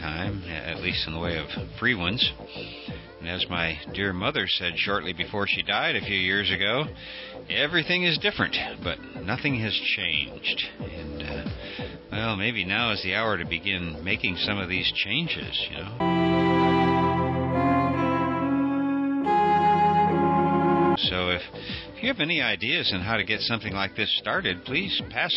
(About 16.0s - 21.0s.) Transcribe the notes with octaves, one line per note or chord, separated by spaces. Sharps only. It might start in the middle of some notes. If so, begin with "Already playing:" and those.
Already playing: F2 C3 F3 E4 G4
C#4 F4
C4 E4
C#4
F2 E3 G3 F4 G#4
C#4 F4